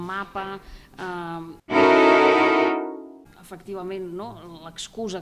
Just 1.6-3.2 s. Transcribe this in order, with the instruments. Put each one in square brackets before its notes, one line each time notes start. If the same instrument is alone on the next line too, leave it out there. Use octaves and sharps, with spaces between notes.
[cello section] C#4 D#4 E4 F#4 A4 A#4